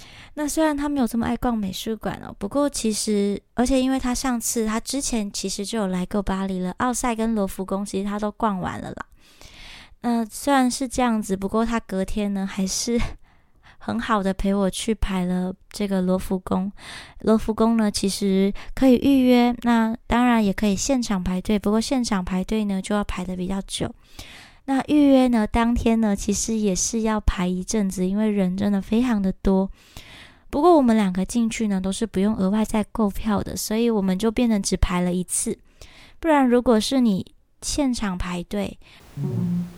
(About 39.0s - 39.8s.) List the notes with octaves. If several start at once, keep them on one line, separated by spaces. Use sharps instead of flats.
C#3
F#3
A#2
F3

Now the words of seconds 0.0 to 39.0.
那虽然他没有这么爱逛美术馆哦，不过其实，而且因为他上次他之前其实就有来过巴黎了，奥赛跟罗浮宫其实他都逛完了啦。那虽然是这样子，不过他隔天呢还是很好的陪我去排了这个罗浮宫。罗浮宫呢其实可以预约，那当然也可以现场排队，不过现场排队呢就要排的比较久。那预约呢当天呢其实也是要排一阵子，因为人真的非常的多。不过我们两个进去呢，都是不用额外再购票的，所以我们就变成只排了一次。不然，如果是你现场排队，